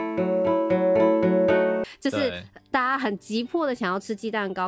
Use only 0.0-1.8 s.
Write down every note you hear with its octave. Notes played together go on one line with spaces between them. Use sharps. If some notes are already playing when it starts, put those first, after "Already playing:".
Already playing: A3 E4
F#3
A3 E4
F#3
A3 E4
F#3
A3 D#4 F#4